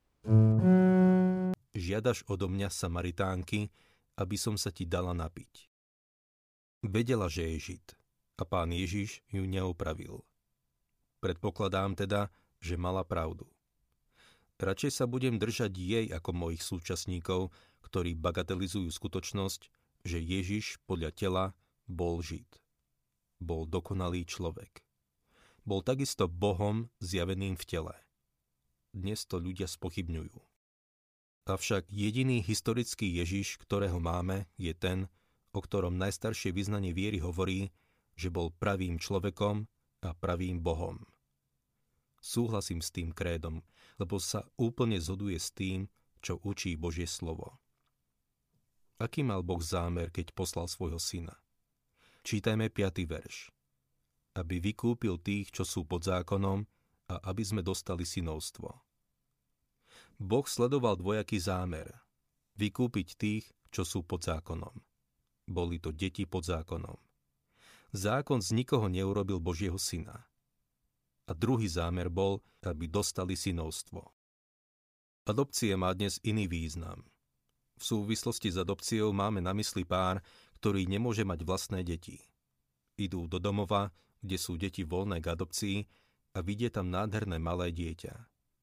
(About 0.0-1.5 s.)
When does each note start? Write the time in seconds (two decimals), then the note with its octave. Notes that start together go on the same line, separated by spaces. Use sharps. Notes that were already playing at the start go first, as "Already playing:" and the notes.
0.26 A2
0.62 F#3